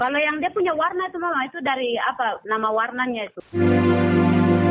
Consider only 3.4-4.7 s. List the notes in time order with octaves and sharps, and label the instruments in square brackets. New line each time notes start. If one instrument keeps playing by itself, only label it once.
[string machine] G2 F3 B3 D4 F4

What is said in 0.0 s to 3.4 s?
Kalau yang dia punya warna itu mama itu dari apa nama warnanya itu?